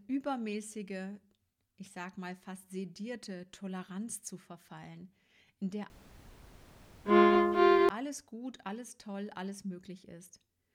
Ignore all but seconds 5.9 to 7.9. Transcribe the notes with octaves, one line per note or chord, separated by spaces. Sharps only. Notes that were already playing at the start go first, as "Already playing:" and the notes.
G#3 F4
F4 G4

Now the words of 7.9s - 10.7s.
alles gut, alles toll, alles möglich ist.